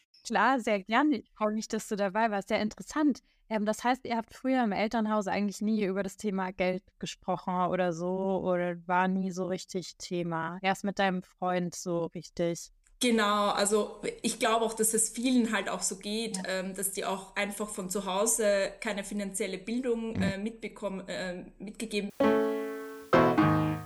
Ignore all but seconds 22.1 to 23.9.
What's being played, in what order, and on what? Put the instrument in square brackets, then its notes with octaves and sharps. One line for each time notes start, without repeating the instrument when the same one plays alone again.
[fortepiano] A3 C#4
A1 B2 E4 F#4 C5 E6
D#2 G#2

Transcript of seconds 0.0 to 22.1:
Klar, sehr gerne. Ich freue mich, dass du dabei warst. Sehr interessant. Ähm, das heißt, ihr habt früher im Elternhaus eigentlich nie über das Thema Geld gesprochen oder so oder war nie so richtig Thema. Erst mit deinem Freund so richtig. Genau, also ich glaube auch, dass es vielen halt auch so geht, ja. ähm, dass die auch einfach von zu Hause keine finanzielle Bildung äh, mitbekommen, äh, mitgegeben